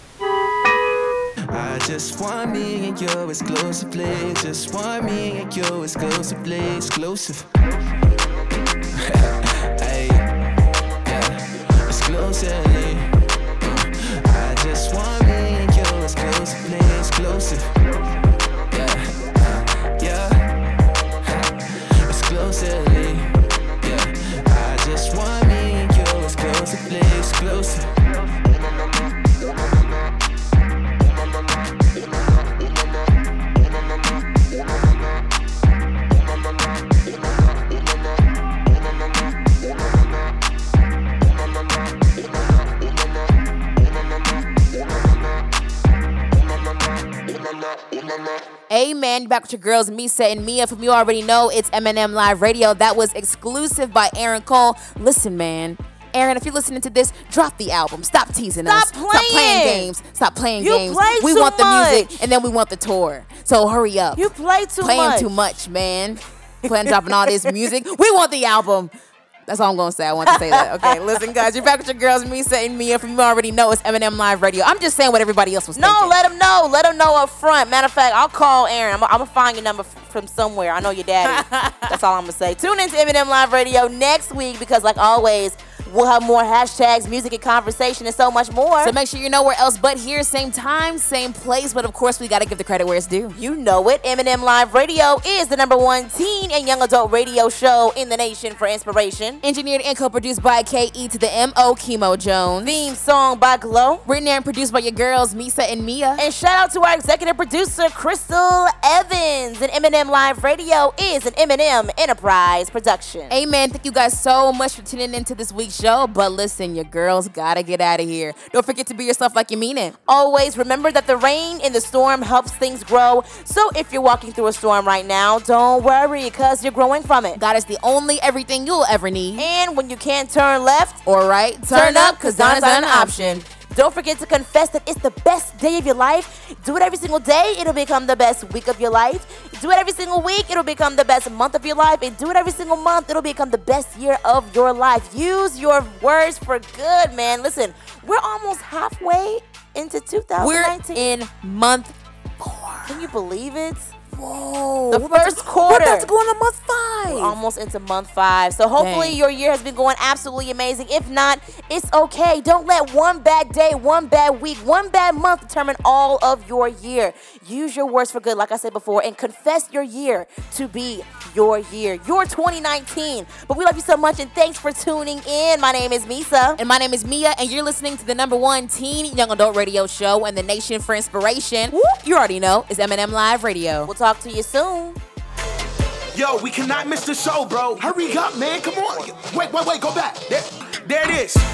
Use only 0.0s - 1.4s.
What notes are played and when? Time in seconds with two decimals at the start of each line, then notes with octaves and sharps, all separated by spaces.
0.21 G4 G#4 B5
0.65 B4 D6 A#6 D#7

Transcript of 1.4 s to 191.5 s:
I just want me and you exclusively. Just want me and you exclusively, exclusive. Yeah, Amen. Back with your girls, Meesa and Meah. From you already know, it's M&M Live Radio. That was exclusive by Aaron Cole. Listen, man. Aaron, if you're listening to this, drop the album. Stop teasing Stop us. Stop playing playing. games. Stop playing You games. play we want the music and then we want the tour. So hurry up. You play too playing much. too much, man. Playing dropping all this music. We want the album. That's all I'm gonna say. I want to say that. Okay, listen, guys, you're back with your girls, Meesa and Meah. From you already know, it's M&M Live Radio. I'm just saying what everybody else was No, thinking. let him know. Let him know up front. Matter of fact, I'll call Aaron. I'm, I'm gonna find your number f- from somewhere. I know your daddy. That's all I'm gonna say. Tune into M&M Live Radio next week because, like always, we'll have more hashtags, music, and conversation, and so much more. So make sure you know where else but here, same time, same place. But of course, we gotta give the credit where it's due. You know it. M&M Live Radio is the number one teen and young adult radio show in the nation for inspiration. Engineered and co-produced by KE to the MO Chemo Jones. Theme song by Glow. Written and produced by your girls, Meesa and Meah. And shout out to our executive producer, Crystal Evans. And M&M Live Radio is an M&M Enterprise production. Amen. Thank you guys so much for tuning into this week's show. But listen, your girls gotta get out of here. Don't forget to be yourself like you mean it. Always remember that the rain in the storm helps things grow. So if you're walking through a storm right now, don't worry because you're growing from it. God is the only everything you'll ever need. And when you can't turn left or right, turn, up because Donna's not an option. Don't forget to confess that it's the best day of your life. Do it every single day, it'll become the best week of your life. Do it every single week, it'll become the best month of your life. And do it every single month, it'll become the best year of your life. Use your words for good, man. Listen, we're almost halfway into 2019. We're in month four. Can you believe it? Whoa. The first quarter. We're about to go into month five. We're almost into month five. So hopefully Dang. your year has been going absolutely amazing. If not, it's okay. Don't let one bad day, one bad week, one bad month determine all of your year. Use your words for good, like I said before, and confess your year to be your year, your 2019. But we love you so much and thanks for tuning in. My name is Meesa. And my name is Meah, and you're listening to the number one teen young adult radio show in the nation for inspiration. You already know, it's M&M Live Radio. We'll talk to you soon. Yo, we cannot miss the show, bro. Hurry up, man. Come on. Wait, wait, wait. Go back. There, there it is.